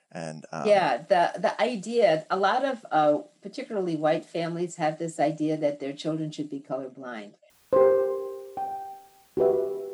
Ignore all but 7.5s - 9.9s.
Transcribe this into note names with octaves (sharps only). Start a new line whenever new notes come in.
G4 A#4 C5
G5
F#4 G4 B4 E5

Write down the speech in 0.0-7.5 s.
And um, yeah, the the idea a lot of uh, particularly white families have this idea that their children should be colorblind.